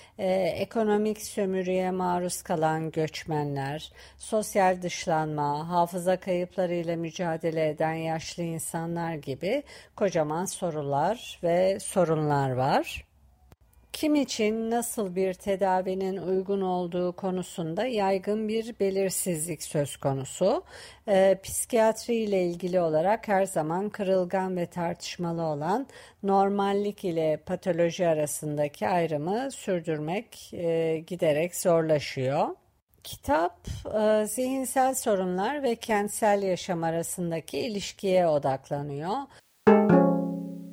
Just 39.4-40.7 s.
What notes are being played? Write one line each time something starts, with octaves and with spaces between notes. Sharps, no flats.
G#3 G4 A4
F3 C#4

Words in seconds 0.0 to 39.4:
e, ekonomik sömürüye maruz kalan göçmenler, sosyal dışlanma, hafıza kayıplarıyla mücadele eden yaşlı insanlar gibi kocaman sorular ve sorunlar var. Kim için nasıl bir tedavinin uygun olduğu konusunda yaygın bir belirsizlik söz konusu. E, psikiyatri ile ilgili olarak her zaman kırılgan ve tartışmalı olan normallik ile patoloji arasındaki ayrımı sürdürmek e, giderek zorlaşıyor. Kitap e, zihinsel sorunlar ve kentsel yaşam arasındaki ilişkiye odaklanıyor,